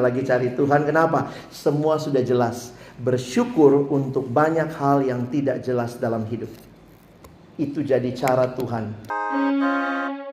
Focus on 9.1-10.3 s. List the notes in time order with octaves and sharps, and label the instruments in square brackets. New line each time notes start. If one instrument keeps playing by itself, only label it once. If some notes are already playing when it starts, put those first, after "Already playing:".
Already playing: [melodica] D#4 G#4 C5
[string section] C#4
[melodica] F4 C5 D#5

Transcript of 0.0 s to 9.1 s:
lagi cari Tuhan. Kenapa? Semua sudah jelas. Bersyukur untuk banyak hal yang tidak jelas dalam hidup. Itu jadi cara Tuhan